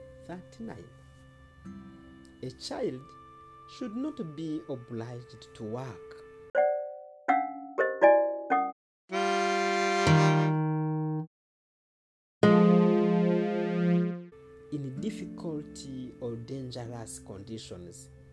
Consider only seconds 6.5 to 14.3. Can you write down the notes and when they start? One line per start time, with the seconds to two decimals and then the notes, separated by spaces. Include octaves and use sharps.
6.55 C5 D5 F#5
7.28 C#4 D4 F5 F#5 E6
7.78 G4 A#4 C5 D#5
8.01 E4 F#4 D5 D#5 G#5
8.50 C#4 A#4 F#5 D#6
9.12 G3 F4
10.07 D#3
12.43 F3 G#3